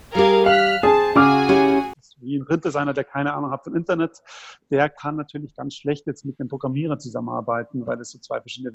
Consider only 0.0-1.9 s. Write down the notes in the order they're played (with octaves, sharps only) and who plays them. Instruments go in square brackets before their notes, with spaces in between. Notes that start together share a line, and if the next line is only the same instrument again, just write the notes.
[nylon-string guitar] G3 G4 [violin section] G#4 A#4 F5
[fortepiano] F5 [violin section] F6 F#6 B6
[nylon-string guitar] C4 [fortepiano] G#4 [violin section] A5
[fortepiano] C#3 D6 F6 [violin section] F#4 G#4 G#5 [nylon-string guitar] F5
[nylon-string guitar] C#4 E4 G4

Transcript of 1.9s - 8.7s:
wie ein Printdesigner, der keine Ahnung hat vom Internet, der kann natürlich ganz schlecht jetzt mit dem Programmierer zusammenarbeiten, weil es so zwei verschiedene